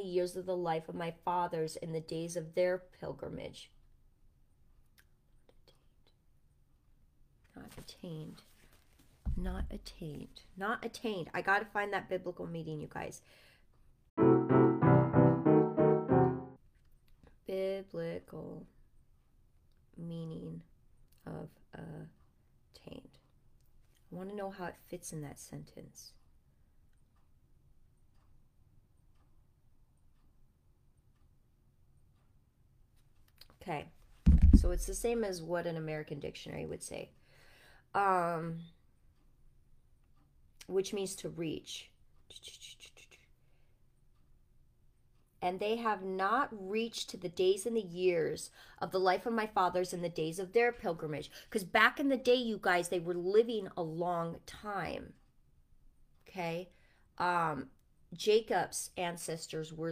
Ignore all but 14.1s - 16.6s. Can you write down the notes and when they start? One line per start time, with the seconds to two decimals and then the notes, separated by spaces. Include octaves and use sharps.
14.17 C3 F#3 A3 E4
14.49 C3 F#3 A3 E4
14.82 C2 C3 E3 B3
15.13 C2 C3 E3 B3
15.46 D#3 F#3 A3 D#4
15.77 D#3 F#3 A3 D#4
16.08 E2 C3 F#3 C4